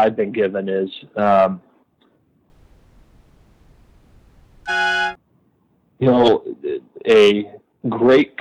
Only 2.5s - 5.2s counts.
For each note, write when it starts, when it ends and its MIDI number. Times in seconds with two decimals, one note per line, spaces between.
4.68 5.09 54
4.68 5.09 77
4.68 5.09 80
4.68 5.08 90